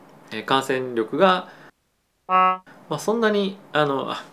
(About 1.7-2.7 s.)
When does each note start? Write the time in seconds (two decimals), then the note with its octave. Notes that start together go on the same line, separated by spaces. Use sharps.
2.30 F#3